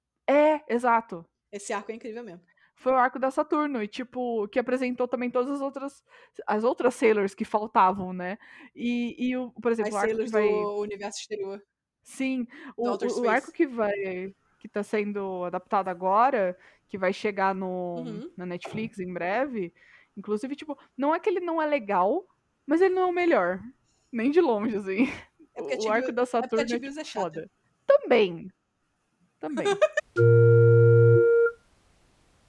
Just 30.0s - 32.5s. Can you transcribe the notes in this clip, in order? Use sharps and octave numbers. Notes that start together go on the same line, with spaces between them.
A#2 A#4